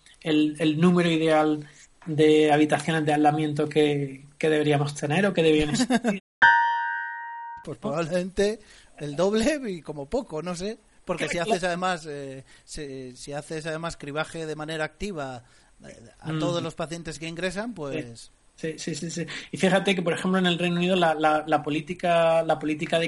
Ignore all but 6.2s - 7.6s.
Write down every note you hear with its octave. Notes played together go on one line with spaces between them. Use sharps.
A#5 F#6 G6 A6